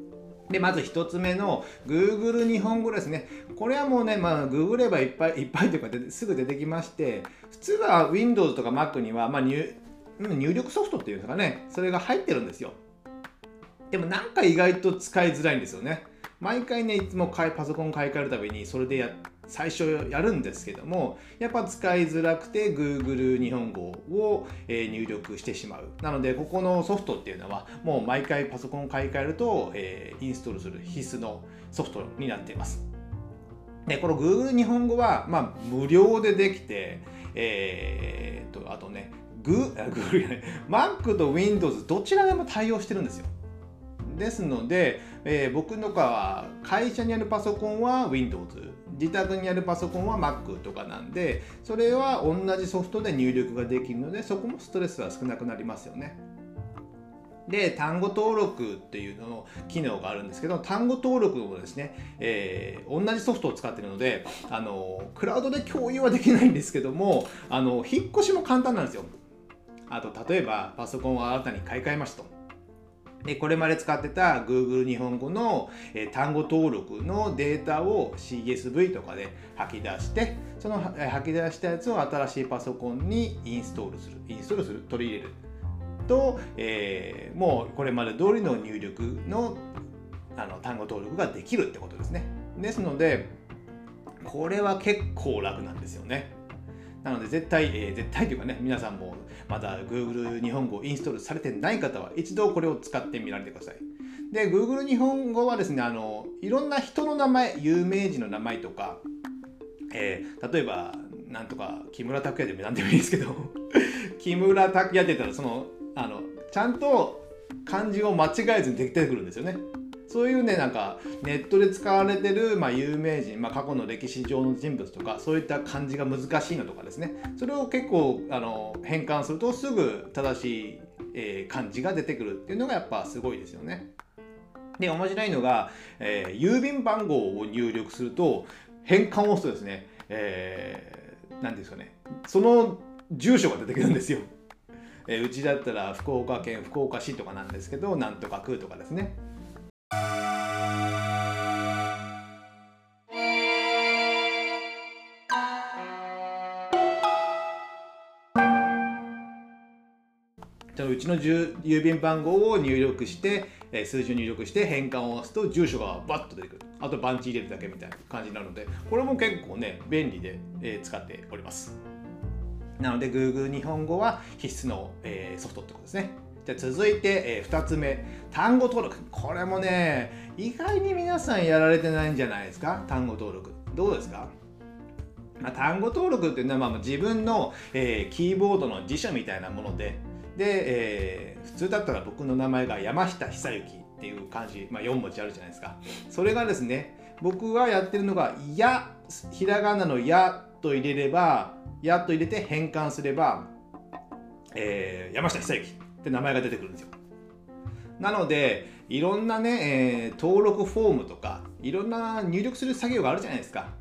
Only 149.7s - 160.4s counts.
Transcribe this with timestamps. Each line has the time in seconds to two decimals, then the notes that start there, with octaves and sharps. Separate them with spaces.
149.91 G#2 E5 F#5 D6
153.13 A#3 E4 F5 B5 D7
155.30 B3 A#5 B5 G6
155.76 F#3
156.73 F4 E5 F#5
157.03 G#5 D#6
158.36 A#3 G5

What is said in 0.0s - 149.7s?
で、まず一つ目の Google 日本語ですね。これはもうね、まあ、ググればいっぱいいっぱいというかすぐ出てきまして、普通は Windows とか Mac には、まあ入、入力ソフトっていうんですかね、それが入ってるんですよ。でもなんか意外と使いづらいんですよね。毎回ね、いつもパソコン買い替えるたびにそれでや、最初やるんですけども、やっぱ使いづらくて Google 日本語を、え入力してしまう。なので、ここのソフトっていうのは、もう毎回パソコン買い替えると、えー、インストールする必須のソフトになっています。で、この Google 日本語は、まあ、無料でできて、えー、と、あとね、グ、グーじゃない、Mac と Windows どちらでも対応してるんですよ。ですので、えー、僕のかは会社にあるパソコンは Windows 自宅にあるパソコンは Mac とかなんでそれは同じソフトで入力ができるのでそこもストレスは少なくなりますよね。で、単語登録っていうのの機能があるんですけど、単語登録もですね、えー、同じソフトを使ってるので、あの、クラウドで共有はできないんですけども、あの、引っ越しも簡単なんですよ。あと、例えば、パソコンを新たに買い替えましたと。で、これまで使ってた Google 日本語の、え、単語登録のデータを CSV とかで吐き出して、その、え、吐き出したやつを新しいパソコンにインストールする。インストールする取り入れる。と、えー、もうこれまで通りの入力のあの単語登録ができるってことですね。ですので、これは結構楽なんですよね。なので絶対、えー、絶対というかね、皆さんも まだ Google 日本語をインストールされてない方は一度これを使ってみられてください。で、Google 日本語はですね、あの、いろんな人の名前、有名人の名前とか、えー、例えば、なんとか木村拓哉でも何でもいいですけど木村拓哉って言ったら、その、あの、ちゃんと漢字を間違えずにできてくるんですよね。そういうね、なんか、ネットで使われてる、まあ、有名人、まあ、過去の歴史上の人物とか、そういった漢字が難しいのとかですね、それを結構、あの、変換するとすぐ正しい、えー、漢字が出てくるっていうのがやっぱすごいですよね。で、面白いのが、えー、郵便番号を入力すると、変換を押すとですね、えー、なんですかね、その住所が出てくるんですよ。えー、うちだったら福岡県福岡市とかなんですけど、なんとか区とかですね。